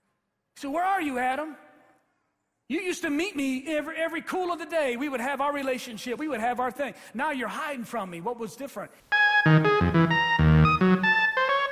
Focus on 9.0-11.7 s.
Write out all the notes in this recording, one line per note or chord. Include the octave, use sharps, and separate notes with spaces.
G#5
D#3
G#4
F2
E3
A#5
D#2
D#6
F#3
A5
C5
C#5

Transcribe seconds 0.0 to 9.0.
So, where are you, Adam? You used to meet me every, every cool of the day. We would have our relationship, we would have our thing. Now you're hiding from me. What was different?